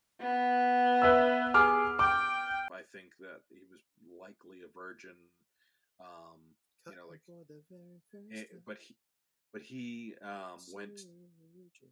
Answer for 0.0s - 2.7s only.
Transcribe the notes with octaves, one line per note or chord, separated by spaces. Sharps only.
B3
B4 E5 E6
G#4 D6 F6
G5 D6